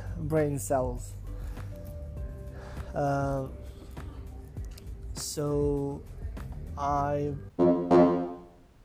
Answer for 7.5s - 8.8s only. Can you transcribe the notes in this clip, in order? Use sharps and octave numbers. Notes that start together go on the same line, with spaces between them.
F2
F2